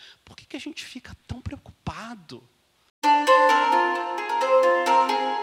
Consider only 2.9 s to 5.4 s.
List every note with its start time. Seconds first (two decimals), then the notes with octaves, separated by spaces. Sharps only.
3.03 D4 D5
3.27 D4 C5
3.49 C4 A#4
3.72 F4
3.95 C4
4.18 G#4
4.29 A#4
4.41 C4 C5
4.63 F4
4.86 C4 A#4
5.09 G#4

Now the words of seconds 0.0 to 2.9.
Por que, que a gente fica tão preocupado,